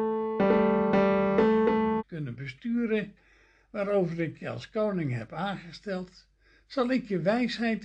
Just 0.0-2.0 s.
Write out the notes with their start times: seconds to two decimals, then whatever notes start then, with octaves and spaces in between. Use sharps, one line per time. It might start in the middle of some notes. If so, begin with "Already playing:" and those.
Already playing: A3
0.40 G3
0.50 A3
0.93 G3
1.38 A3
1.67 A3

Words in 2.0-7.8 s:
kunnen besturen, waarover ik je als koning heb aangesteld, zal ik je wijsheid